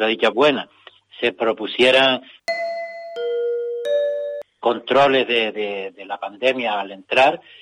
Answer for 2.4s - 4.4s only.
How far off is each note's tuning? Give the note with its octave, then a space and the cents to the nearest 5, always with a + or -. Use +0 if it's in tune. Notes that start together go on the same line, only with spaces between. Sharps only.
E5 +40
A#4 +35
D5 -25